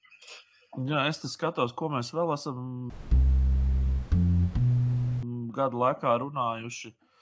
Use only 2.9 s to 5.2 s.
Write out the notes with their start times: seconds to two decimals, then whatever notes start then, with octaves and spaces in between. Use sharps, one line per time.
3.11 C2
4.12 F2
4.55 B2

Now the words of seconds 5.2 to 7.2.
gadu laikā runājuši.